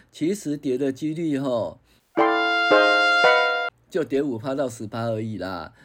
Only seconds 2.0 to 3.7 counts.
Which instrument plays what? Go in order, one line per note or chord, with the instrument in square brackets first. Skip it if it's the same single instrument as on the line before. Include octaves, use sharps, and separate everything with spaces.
[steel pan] E4 A4 D5 G5 C6 [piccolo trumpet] F5
[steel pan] D#4 G#4 C5 D#5
B4 D#5 F#5 B5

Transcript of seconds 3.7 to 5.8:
就跌五趴到十趴而已啦。